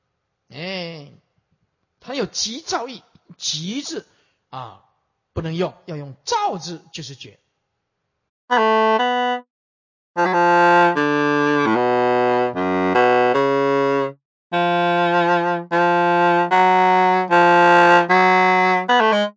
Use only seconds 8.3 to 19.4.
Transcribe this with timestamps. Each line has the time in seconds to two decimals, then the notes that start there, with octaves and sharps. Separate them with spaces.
8.51 B3
8.58 A3
8.99 B3
10.17 F3
10.25 F#3
10.33 F3
10.96 D3
11.66 A2
11.76 B2
12.55 F#2
12.95 B2
13.34 C#3
14.53 F3
15.72 F3
16.51 F#3
17.30 F3
18.10 F#3
18.89 B3
19.00 A3
19.12 G#3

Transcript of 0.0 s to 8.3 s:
哎，他有急躁意，急字啊不能用，要用造字就是绝。